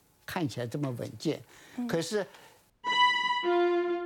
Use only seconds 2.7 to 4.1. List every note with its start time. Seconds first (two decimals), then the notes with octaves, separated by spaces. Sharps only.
2.87 B5
3.45 F4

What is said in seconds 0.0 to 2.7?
看起来这么稳健。可是